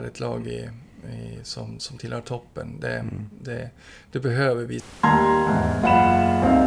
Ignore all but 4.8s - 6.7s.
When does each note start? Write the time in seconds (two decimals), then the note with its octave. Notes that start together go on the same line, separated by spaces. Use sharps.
5.03 D#2 G3 A5 A#5 C6 G#6
5.46 E2 G#2
5.82 F#1 F4 F5 F#5 B5 E7
6.42 C2 C4 D#4 F5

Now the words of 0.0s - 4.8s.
ett lag i, i, som, som tillhör toppen. Det, Mm. det, det behöver vi